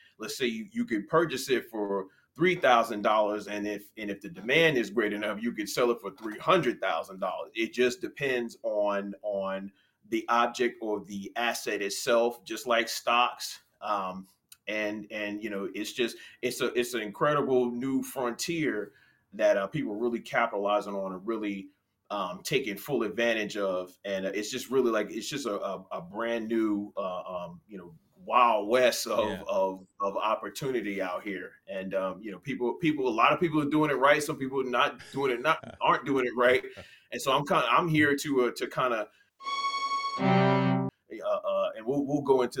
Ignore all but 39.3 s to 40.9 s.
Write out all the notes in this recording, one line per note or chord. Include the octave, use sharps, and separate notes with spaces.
C#6
C3 F#3 G3